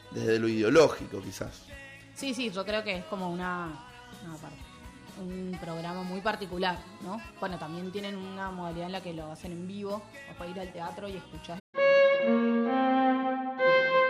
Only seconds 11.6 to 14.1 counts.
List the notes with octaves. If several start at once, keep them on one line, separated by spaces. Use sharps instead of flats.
C#5
A#3
C4
C5